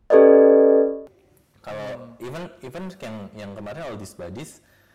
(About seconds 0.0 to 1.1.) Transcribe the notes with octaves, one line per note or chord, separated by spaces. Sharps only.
C#4 G4 A4 B4 D5 D#5